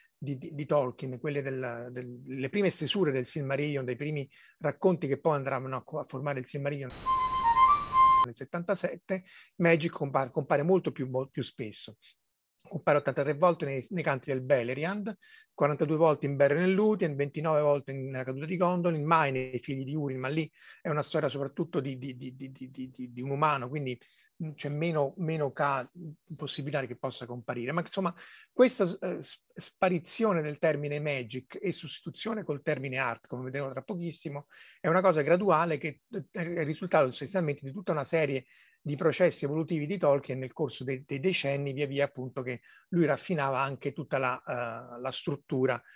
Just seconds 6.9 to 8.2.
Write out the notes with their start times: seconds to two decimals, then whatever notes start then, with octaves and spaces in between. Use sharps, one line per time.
7.06 C6
7.18 C6
7.31 C6
7.43 A#5
7.55 C6
7.68 D6
7.93 C6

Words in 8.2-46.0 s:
nel 77, Magic compare, compare molto più, più spesso. Compare 83 volte nei, nei, canti del Beleriand, 42 volte in Beren e Lúthien, 29 volte nella caduta di Gondolin, mai nei figli di Urin, ma lì è una storia soprattutto di, di, di, di un umano, quindi c'è meno, meno ca- possibilità che possa comparire. Ma insomma, questa eh, sparizione del termine magic e sostituzione col termine art, come vedremo tra pochissimo, è una cosa graduale che è il risultato essenzialmente di tutta una serie di processi evolutivi di Tolkien nel corso dei, dei decenni, via via appunto che lui raffinava anche tutta la, uh, la struttura